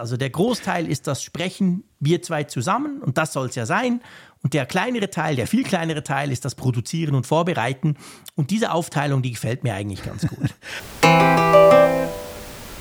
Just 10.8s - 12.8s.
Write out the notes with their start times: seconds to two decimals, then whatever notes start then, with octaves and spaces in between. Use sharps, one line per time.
11.03 E3 C4
11.20 G4
11.37 G4
11.53 D5
11.71 C4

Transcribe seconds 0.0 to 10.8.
Also der Großteil ist das Sprechen, wir zwei zusammen, und das soll es ja sein. Und der kleinere Teil, der viel kleinere Teil, ist das Produzieren und Vorbereiten. Und diese Aufteilung, die gefällt mir eigentlich ganz gut.